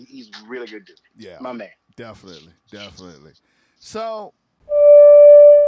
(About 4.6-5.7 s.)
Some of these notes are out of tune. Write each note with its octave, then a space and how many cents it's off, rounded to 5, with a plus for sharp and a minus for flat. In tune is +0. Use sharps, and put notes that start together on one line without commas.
D5 -5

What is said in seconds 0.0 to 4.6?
He's really good dude. Yeah, My man. definitely, definitely. So,